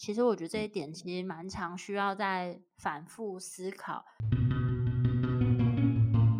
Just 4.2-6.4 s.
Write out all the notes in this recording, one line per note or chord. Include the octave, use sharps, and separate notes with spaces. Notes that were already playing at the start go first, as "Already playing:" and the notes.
Already playing: A2
B2
B2
B2
B2
B2
B2
A#2 B3
A#2 A#3
A#2 C#4
A2
A2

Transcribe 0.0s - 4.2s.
其实我觉得这一点其实蛮常需要在反复思考。